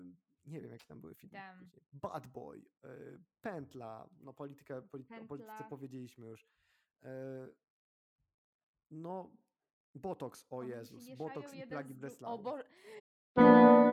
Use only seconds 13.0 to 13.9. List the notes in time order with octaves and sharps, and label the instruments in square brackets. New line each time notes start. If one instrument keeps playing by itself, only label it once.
[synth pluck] F3 A#3 B6 [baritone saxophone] B3 [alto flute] D4